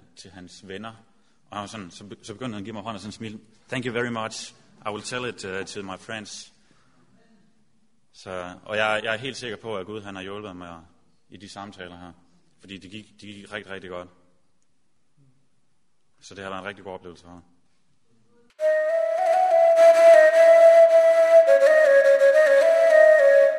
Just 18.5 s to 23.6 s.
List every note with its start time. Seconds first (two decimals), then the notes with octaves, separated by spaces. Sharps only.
18.61 D#5
18.90 E5
19.18 F#5
19.27 E5
19.34 F#5
19.47 F#5
19.51 E5
19.76 E5
19.94 E5
20.14 D#5
20.33 E5
20.89 E5
21.47 C#5
21.60 C#5
21.67 D#5
21.86 C#5
22.04 C#5
22.19 C#5
22.33 D#5
22.47 C#5
22.62 E5
22.91 D#5
23.19 C#5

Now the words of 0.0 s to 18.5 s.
til hans venner. Og han var sådan, så, så begyndte han at give mig hånden og sådan smil. Thank you very much. I will tell it uh, to my friends. Så, og jeg, jeg er helt sikker på, at Gud han har hjulpet mig i de samtaler her. Fordi det gik, de gik rigtig, rigtig godt. Så det har været en rigtig god oplevelse for mig.